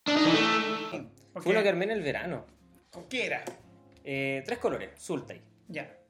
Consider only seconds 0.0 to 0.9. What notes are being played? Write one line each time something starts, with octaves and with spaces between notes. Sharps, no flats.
D4
D#4
E3
A3